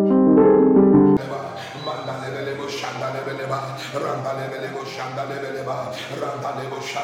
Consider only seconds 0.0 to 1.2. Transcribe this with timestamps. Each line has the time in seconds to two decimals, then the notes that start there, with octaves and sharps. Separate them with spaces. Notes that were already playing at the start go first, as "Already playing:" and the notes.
Already playing: G3 D#4
0.10 C4
0.26 D#3
0.37 A4
0.43 C4 G#4
0.59 C4
0.76 G3
0.93 D3